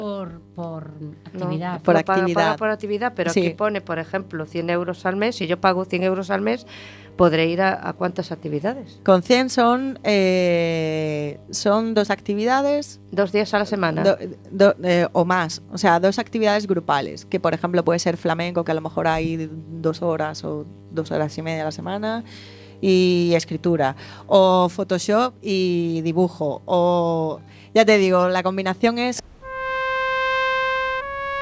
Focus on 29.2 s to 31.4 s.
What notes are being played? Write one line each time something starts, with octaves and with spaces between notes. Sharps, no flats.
C5
C#5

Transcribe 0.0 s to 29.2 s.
por, por no, actividad. Por no actividad. paga por actividad, pero Sí. aquí pone, por ejemplo, 100 euros al mes. Si yo pago 100 euros al mes, podré ir a, a cuántas actividades? Con 100 son, eh, son dos actividades Dos días a la semana. Do- do- eh, o más, o sea, dos actividades grupales, que por ejemplo puede ser flamenco, que a lo mejor hay dos horas o dos horas y media a la semana, y escritura, o Photoshop y dibujo, o ya te digo, la combinación es,